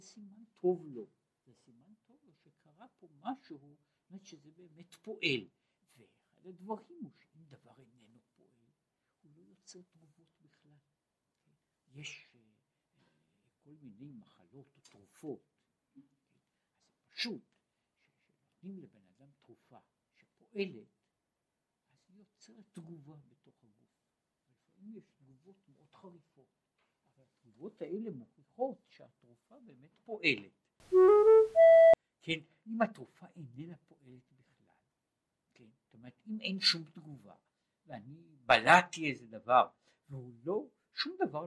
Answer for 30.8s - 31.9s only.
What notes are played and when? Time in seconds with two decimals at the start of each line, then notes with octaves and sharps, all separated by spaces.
30.93 F#4
31.08 G#4
31.25 A4
31.57 E5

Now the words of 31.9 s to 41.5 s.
כן, אם התרופה איננה פועלת בכלל, כן, זאת אומרת אם אין שום תגובה ואני בלעתי איזה דבר והוא לא, שום דבר